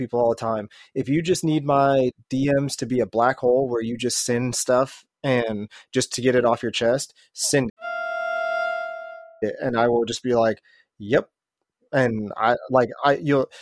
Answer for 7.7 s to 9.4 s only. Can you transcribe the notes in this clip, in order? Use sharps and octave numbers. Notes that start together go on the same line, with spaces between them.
E5 F5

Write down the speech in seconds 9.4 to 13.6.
it. And I will just be like, yep, and I like I you'll